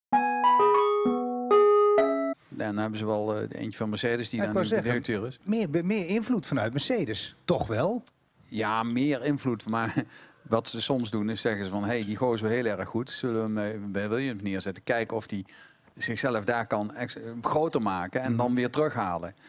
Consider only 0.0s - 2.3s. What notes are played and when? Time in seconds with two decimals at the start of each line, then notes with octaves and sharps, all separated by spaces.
0.12 B3 G#5
0.44 B5
0.59 G#4
0.74 C#6
1.05 B3
1.51 G#4
1.98 C#4 E5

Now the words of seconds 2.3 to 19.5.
Dan hebben ze wel eh, eentje van Mercedes die Ja, wou nu de directeur is. Meer, meer invloed vanuit Mercedes. Toch wel? Ja, meer invloed. Maar wat ze soms doen is zeggen ze van... hé, hey, die gozer is heel erg goed. Zullen we hem eh, bij Williams neerzetten? Kijken of die zichzelf daar kan groter maken en dan weer terughalen.